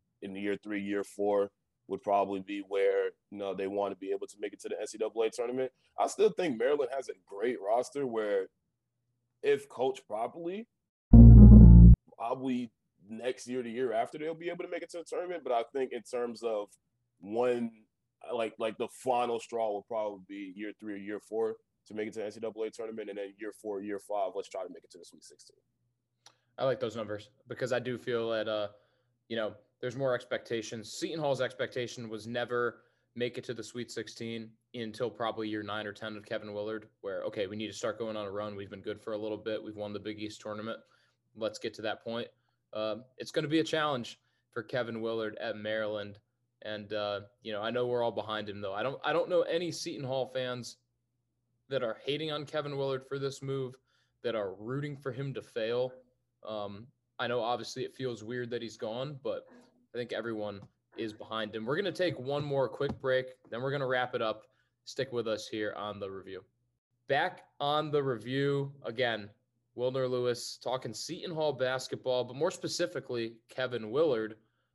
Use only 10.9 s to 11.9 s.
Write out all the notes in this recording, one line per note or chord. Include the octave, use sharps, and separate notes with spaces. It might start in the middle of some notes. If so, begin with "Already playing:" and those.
A#1 A#2 A#3
A#3
G#3
G#3
F3